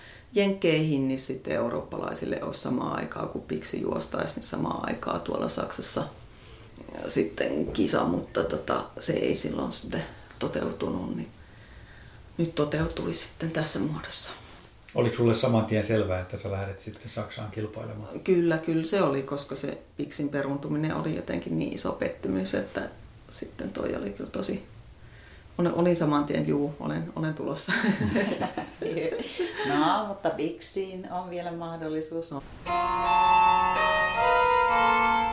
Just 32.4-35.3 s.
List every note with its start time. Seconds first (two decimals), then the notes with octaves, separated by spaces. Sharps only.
32.65 F#3 F4
33.04 A5
33.75 D#5
34.16 A#4 B4 F5
34.69 A#3 A4 C6